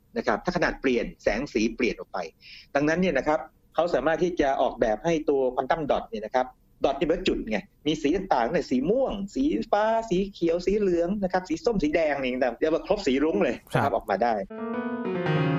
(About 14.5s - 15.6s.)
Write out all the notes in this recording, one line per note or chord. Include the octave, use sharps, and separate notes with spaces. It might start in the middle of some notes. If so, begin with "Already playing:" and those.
Already playing: A3
A#3
B3
F#3
F3
D#3
C#3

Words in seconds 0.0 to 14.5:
นะครับ ถ้าขนาดเปลี่ยนแสงสีเปลี่ยนออกไปดังนั้นเนี่ยนะครับเขาสามารถที่จะออกแบบให้ตัวควอนตัมดอทเนี่ยนะครับดอทนี่เป็นจุดไงมีสีต่างๆเนี่ยสีม่วง สีฟ้า สีเขียวสีเหลืองนะครับ สีส้มสีแดงนี่ต่างเรียกว่าครบสีรุ้งเลยนะครับออกมาได้